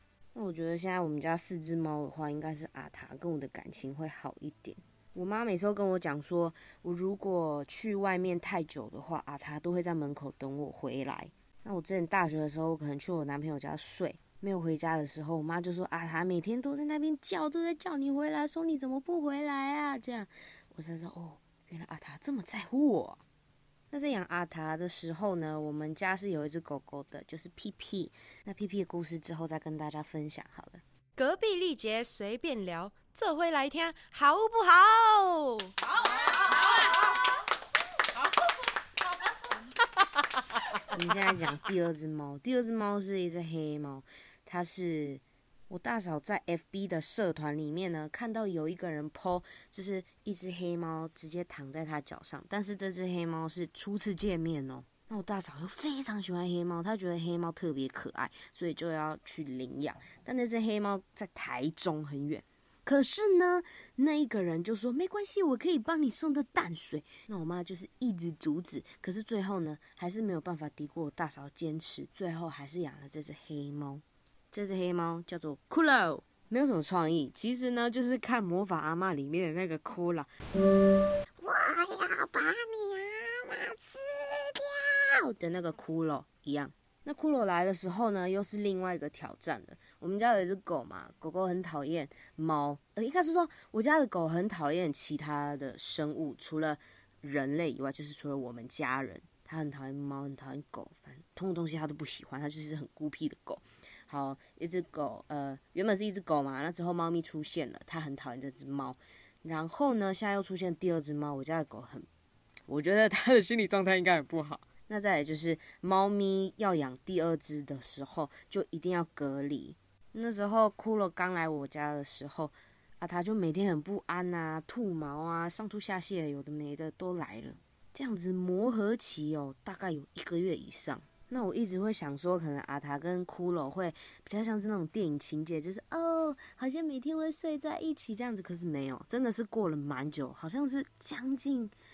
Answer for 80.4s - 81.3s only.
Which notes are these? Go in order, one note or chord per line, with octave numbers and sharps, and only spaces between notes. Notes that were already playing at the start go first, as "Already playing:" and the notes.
G3 D5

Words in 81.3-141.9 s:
我要把你阿妈吃。的那个骷髅一样，那骷髅来的时候呢，又是另外一个挑战的。我们家有一只狗嘛，狗狗很讨厌猫。呃，一开始说我家的狗很讨厌其他的生物，除了人类以外，就是除了我们家人，它很讨厌猫，很讨厌狗，反正通的东西它都不喜欢，它就是很孤僻的狗。好，一只狗，呃，原本是一只狗嘛，那之后猫咪出现了，它很讨厌这只猫。然后呢，现在又出现第二只猫，我家的狗很，我觉得它的心理状态应该很不好。那再来就是猫咪要养第二只的时候，就一定要隔离。那时候骷髅刚来我家的时候，啊，它就每天很不安啊，吐毛啊，上吐下泻，有的没的都来了。这样子磨合期哦，大概有一个月以上。那我一直会想说，可能阿塔跟骷髅会比较像是那种电影情节，就是，哦，好像每天会睡在一起这样子。可是没有，真的是过了蛮久，好像是将近